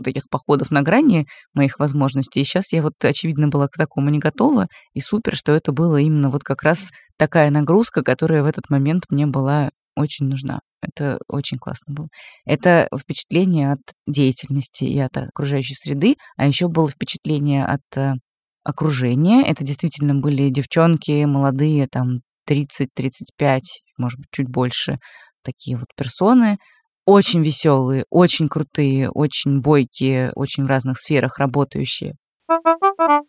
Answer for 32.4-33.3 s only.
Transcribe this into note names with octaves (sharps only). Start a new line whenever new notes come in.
E4
E4
G4
E4
D4